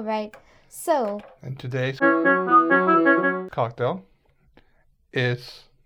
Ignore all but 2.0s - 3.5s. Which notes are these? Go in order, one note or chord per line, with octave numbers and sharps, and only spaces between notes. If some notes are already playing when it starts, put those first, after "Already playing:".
E3 C#4
F#3 C#4
E3 B3
F#3 C#4
E4
E3
C#4
F#3
C#4